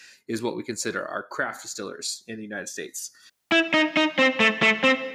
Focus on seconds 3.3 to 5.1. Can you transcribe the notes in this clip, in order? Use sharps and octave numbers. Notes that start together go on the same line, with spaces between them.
E4
D#4
D#4
C4
A3
A3
C4